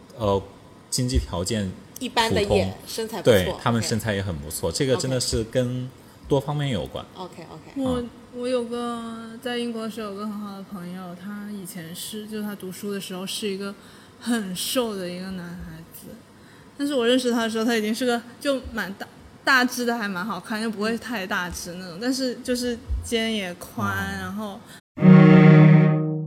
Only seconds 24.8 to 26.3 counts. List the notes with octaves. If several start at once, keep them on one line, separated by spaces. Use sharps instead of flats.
D#3 F#3